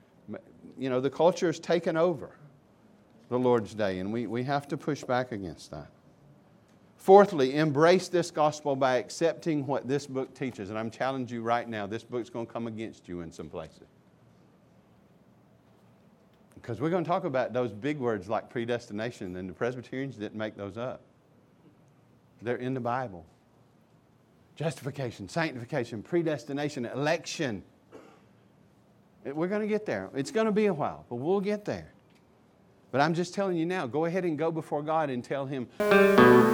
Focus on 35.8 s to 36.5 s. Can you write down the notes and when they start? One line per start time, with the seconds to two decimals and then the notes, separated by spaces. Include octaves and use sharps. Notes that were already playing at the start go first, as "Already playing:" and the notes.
Already playing: G#3
35.91 G3
36.18 B2 A3